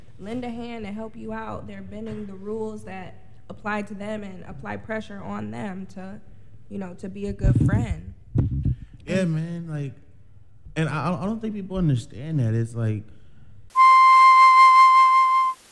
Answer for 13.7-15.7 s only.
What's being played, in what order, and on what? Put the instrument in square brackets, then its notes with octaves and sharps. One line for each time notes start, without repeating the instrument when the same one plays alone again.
[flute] C6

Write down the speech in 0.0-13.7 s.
lend a hand and help you out. They're bending the rules that apply to them and apply pressure on them to, you know, to be a good friend. yeah, man. Like, and I I don't think people understand that. It's like